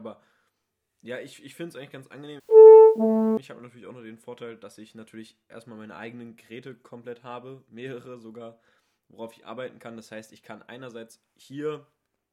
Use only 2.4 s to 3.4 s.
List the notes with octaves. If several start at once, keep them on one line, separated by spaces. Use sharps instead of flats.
A4
A3